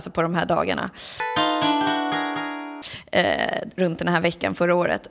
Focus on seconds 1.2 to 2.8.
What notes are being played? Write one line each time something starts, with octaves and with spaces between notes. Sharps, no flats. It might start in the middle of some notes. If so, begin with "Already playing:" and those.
Already playing: A4 B4
D#4 F4
D4 E4
G4
E4 F#4
G#4 A#4
G#4 A#4